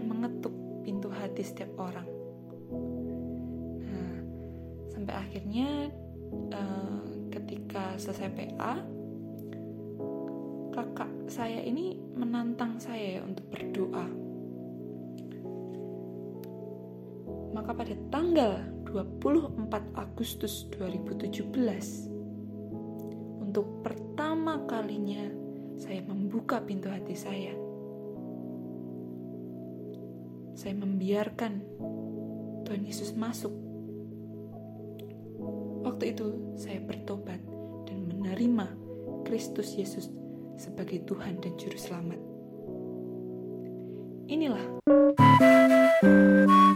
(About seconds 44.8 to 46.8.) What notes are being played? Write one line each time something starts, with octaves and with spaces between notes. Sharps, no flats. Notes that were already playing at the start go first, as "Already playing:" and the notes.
D4 C#5
A2 D3 C4 B5
C4 E5
E5
G3 D4 C5
C#6